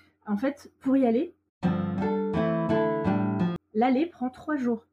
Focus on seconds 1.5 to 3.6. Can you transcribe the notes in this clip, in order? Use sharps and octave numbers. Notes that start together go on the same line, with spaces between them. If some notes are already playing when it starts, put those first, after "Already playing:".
G2 D3 F3 C4
G3 D4 A4
E3 A3 C4 E4
D3 A3 E4 A4
A2 G3 D4 G4
F3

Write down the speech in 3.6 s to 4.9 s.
l'aller prend trois jours.